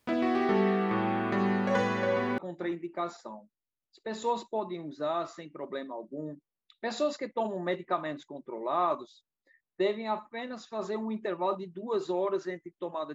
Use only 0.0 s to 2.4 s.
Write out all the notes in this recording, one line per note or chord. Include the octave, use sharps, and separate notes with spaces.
B3 E4
F#4
G4
G3 A4
A2
G3
C#5
A2 B4
C#5
B3